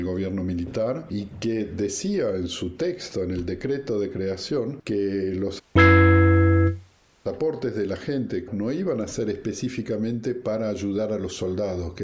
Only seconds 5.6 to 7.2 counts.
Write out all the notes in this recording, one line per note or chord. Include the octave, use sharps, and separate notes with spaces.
F#2 E4 B4 E6 G#6 C7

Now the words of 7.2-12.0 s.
aportes de la gente no iban a ser específicamente para ayudar a los soldados, que